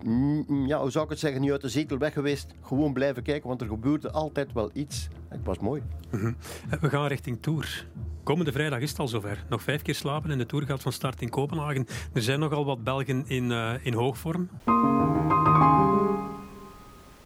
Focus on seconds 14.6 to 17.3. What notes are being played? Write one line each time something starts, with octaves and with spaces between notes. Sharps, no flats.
A#3 C6 D#6
C#3
D#2
D#2
D#2 C6 D#6
D#2 C6 D#6
C#6
C#3 G#5 C6
G3
G#3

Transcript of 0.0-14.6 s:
ja, hoe zou ik het zeggen, niet uit de zetel weg geweest. Gewoon blijven kijken, want er gebeurde altijd wel iets. Het was mooi. Mhm. We gaan richting Tour. Komende vrijdag is het al zover. Nog vijf keer slapen en de Tour gaat van start in Kopenhagen. Er zijn nogal wat Belgen in, uh, in hoogvorm.